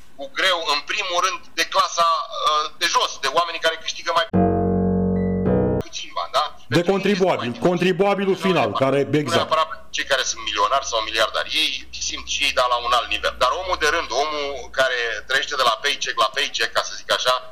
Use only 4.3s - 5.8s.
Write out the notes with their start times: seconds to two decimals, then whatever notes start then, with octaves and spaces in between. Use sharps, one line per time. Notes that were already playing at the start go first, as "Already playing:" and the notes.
4.33 F#1
5.16 B6
5.45 B1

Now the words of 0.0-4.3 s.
cu greu, în primul rând, de clasa uh, de jos, de oamenii care câștigă mai